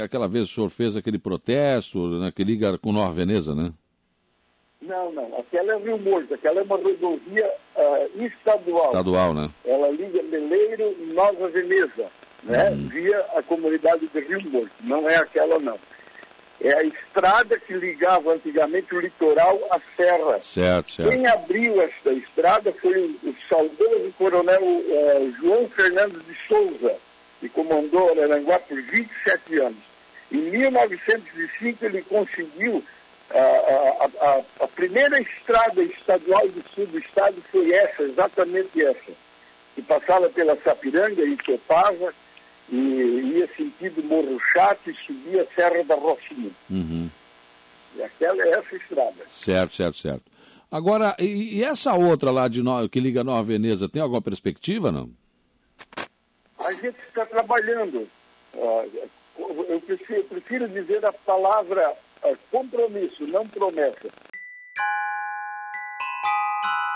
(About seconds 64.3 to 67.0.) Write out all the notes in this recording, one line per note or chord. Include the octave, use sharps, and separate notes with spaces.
B6
G#5 C6 F#6 G#6 A6 D7
B6
B5 C6 D#7 E7
G#5 C6 D#6 B6 D7 D#7
B5 C6 E6 F#6 D#7 F#7